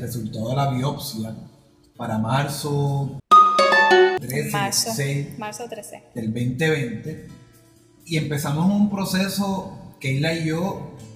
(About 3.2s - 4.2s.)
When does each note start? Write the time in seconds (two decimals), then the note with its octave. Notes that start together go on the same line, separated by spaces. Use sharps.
3.31 D#6
3.59 C#5
3.72 A5
3.91 F#4